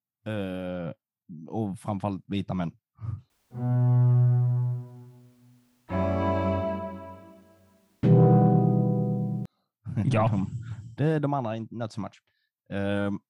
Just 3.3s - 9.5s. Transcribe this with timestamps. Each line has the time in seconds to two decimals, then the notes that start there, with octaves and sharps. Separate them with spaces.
3.53 B2
5.90 F#2 G3 A3 C#4 E4
8.03 B2 D#3 E3 G3 B3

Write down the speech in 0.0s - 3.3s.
Eh, och framförallt vita män.